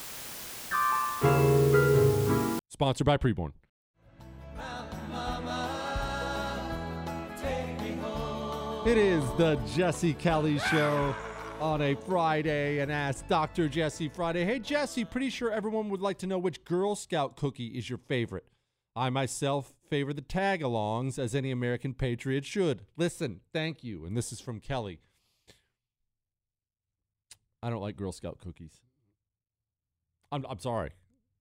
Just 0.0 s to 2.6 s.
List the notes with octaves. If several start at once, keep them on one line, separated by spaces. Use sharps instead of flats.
C6 D6 D#6 F#6 G6 A6
A5 A6
D#2 C#3 E4 F5 E7
G#4 B4 F6 B6
G#2 C3
G3 A#3 C#4 E4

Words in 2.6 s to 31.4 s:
Sponsored by Preborn. It is the Jesse Kelly Show on a Friday and Ask Dr. Jesse Friday. Hey, Jesse, pretty sure everyone would like to know which Girl Scout cookie is your favorite. I myself favor the tag alongs as any American patriot should. Listen, thank you. And this is from Kelly. I don't like Girl Scout cookies. I'm, I'm sorry.